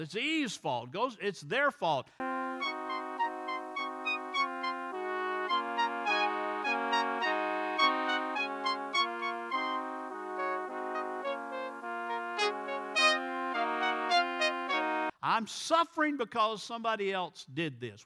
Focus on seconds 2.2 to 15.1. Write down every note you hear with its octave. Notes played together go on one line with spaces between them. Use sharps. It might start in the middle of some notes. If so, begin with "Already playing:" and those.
Already playing: C4 F4
C4 D#4 F#4 C#6
C6
C4 D#4 F#4 A#5
C6
C4 D#4 F#4 C#6
D#6
C4 F4 C#6
C6
G#3 D#4 F#4
A#3 C#4 F4 C6
A#5
G#3 D#4 F#4 G#5
A#3 C#4 F#4 G#5
A#5
G#3 D#4 F#4 A#5
C4 D#4 F#4 C#6
F#5
G#3 C#4 F#4 G#5
C6
A#3 F4 C#6
C#6
C4 D#4 F#4 C6
G#3 D#4 F#4
C#5
G#3 C4 D#4 F#4
D#5
A#3 C#4 F4 C#5
C5
A#3 F4
A#4
G#3 C#4 F#4 G#4
C#5
C4 F4 D#5
A#3 D#4 F#4 F5
F#5
C4 F4 F5
D#5
A#3 D#4 F#4 C#5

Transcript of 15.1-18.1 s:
I'm suffering because somebody else did this.